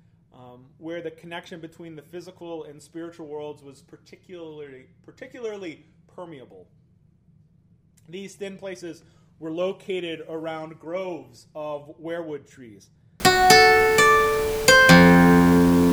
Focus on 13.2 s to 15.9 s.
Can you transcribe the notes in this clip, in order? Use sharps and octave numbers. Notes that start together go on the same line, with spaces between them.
F#4
A4
D5
C5
F2